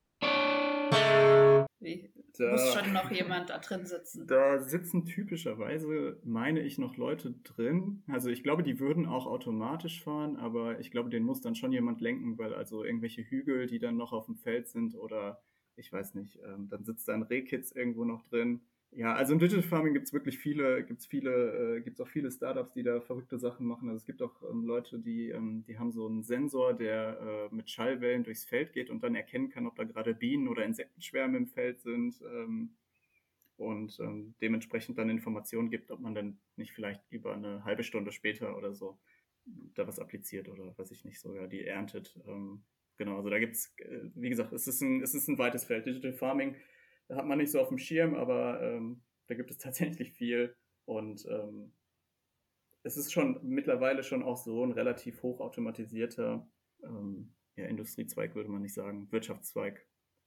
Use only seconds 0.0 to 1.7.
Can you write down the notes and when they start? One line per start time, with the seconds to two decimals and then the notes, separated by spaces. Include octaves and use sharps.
0.22 D4 C#5 D5
0.92 C#3 G#3 A3 E5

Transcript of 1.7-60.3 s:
Wie? Da, Muss schon noch jemand da drin sitzen? Da sitzen typischerweise, meine ich, noch Leute drin. Also ich glaube, die würden auch automatisch fahren, aber ich glaube, den muss dann schon jemand lenken, weil also irgendwelche Hügel, die dann noch auf dem Feld sind oder ich weiß nicht, ähm, dann sitzt da ein Rehkitz irgendwo noch drin. Ja, also im Digital Farming gibt's wirklich viele, gibt's viele, äh, gibt's auch viele Startups, die da verrückte Sachen machen. Also es gibt auch ähm, Leute, die, ähm, die haben so einen Sensor, der äh, mit Schallwellen durchs Feld geht und dann erkennen kann, ob da gerade Bienen oder Insektenschwärme im Feld sind ähm, und ähm, dementsprechend dann Informationen gibt, ob man dann nicht vielleicht über eine halbe Stunde später oder so da was appliziert oder weiß ich nicht, sogar die erntet. Ähm, genau, also da gibt's, äh, wie gesagt, es ist ein, es ist ein weites Feld. Digital Farming hat man nicht so auf dem Schirm, aber ähm, da gibt es tatsächlich viel und ähm, es ist schon mittlerweile schon auch so ein relativ hochautomatisierter ähm, ja, Industriezweig, würde man nicht sagen, Wirtschaftszweig.